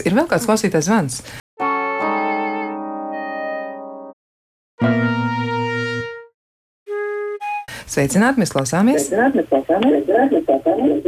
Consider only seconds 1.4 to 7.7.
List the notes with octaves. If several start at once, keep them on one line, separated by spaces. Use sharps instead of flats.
F#3 C#4 A4
G3 G#3 D#4
D#5
A#2 A#3 B3 A#4 E5 F6
G#4
G#5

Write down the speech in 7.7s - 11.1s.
Sveicināt, mēs klausāmies!